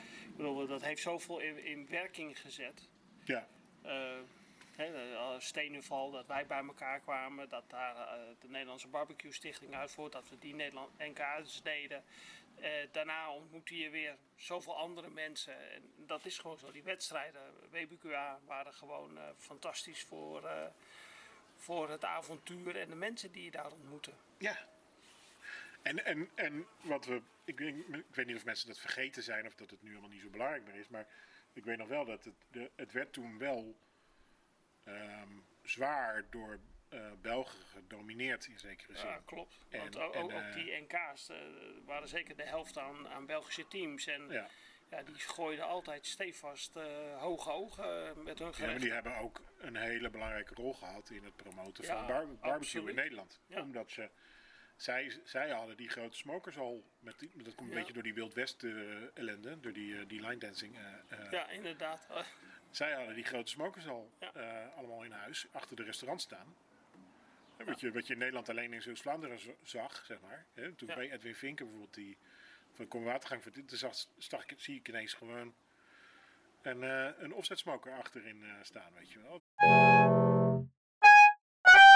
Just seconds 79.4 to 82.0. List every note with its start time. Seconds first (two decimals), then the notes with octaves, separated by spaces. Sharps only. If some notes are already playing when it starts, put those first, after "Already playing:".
79.60 E2 C3 F3 A3 G#5
81.03 G#5
81.66 F#5
81.74 G5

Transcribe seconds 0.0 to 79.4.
Ik bedoel, dat heeft zoveel in, in werking gezet. Ja, hè, de, eh, Stenuval, dat wij bij elkaar kwamen, dat daar eh, de Nederlandse Barbecue Stichting uitvoert, dat we die Nederland NK's deden. Eh, daarna ontmoette je weer zoveel andere mensen. En dat is gewoon zo. Die wedstrijden, WBQA, waren gewoon fantastisch voor, voor het avontuur en de mensen die je daar ontmoette. Ja. En, en, en wat we. Ik weet niet of mensen dat vergeten zijn of dat het nu allemaal niet zo belangrijk meer is. Maar ik weet nog wel dat het, de, het werd toen wel ehm, zwaar door eh, Belgen gedomineerd in zekere zin. Ja, klopt. Want En- ook, en, ook eh, die NK's eh, waren zeker de helft aan, aan Belgische teams. En Ja. Ja, die gooiden altijd stevast hoge ogen met hun Ja, maar gerecht. die hebben ook een hele belangrijke rol gehad in het promoten Ja, van bar- barbecue absoluut. in Nederland. Ja. Omdat ze, zij, zij hadden die grote smokers al, met die, dat komt een Ja. beetje door die Wild West ellende, door die, die line dancing. Ja, inderdaad. Zij hadden die grote smokers al eh, allemaal in huis, achter de restaurant staan. Wat, je, wat je in Nederland alleen in Zeeuws-Vlaanderen z- zag, zeg maar. Hè, toen Ja. bij Edwin Vinken bijvoorbeeld, die van Kom Watergang voor dit, zag, zag ik, zie ik ineens gewoon een, eh een offset smoker achterin eh, staan, weet je wel.